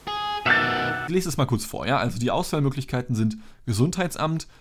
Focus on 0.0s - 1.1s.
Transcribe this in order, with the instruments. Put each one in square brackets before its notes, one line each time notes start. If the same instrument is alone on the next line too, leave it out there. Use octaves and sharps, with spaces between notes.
[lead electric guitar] G#4
[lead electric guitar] B2 D#3 [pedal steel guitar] E5 F#5 D6 [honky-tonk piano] E6 A6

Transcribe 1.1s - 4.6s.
lese es mal kurz vor, ja. Also die Auswahlmöglichkeiten sind Gesundheitsamt,